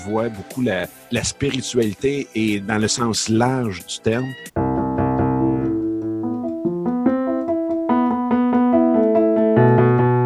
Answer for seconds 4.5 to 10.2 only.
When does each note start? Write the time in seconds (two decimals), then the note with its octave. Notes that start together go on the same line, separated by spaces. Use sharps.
4.56 C2
4.77 C2
4.98 C2
5.19 C2
5.39 A2
5.61 A2
5.81 A2
6.02 A2
6.23 B3
6.43 E4
6.65 F3
6.86 B3
7.06 C4
7.27 E4
7.48 E4
7.69 E4
7.89 B3
8.11 B3
8.31 B3
8.53 B3
8.73 E4
8.94 A3
9.15 E4
9.36 A3
9.56 B2
9.78 B2
9.99 B2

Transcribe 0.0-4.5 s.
vois beaucoup la, spiritualité et dans le sens large du terme,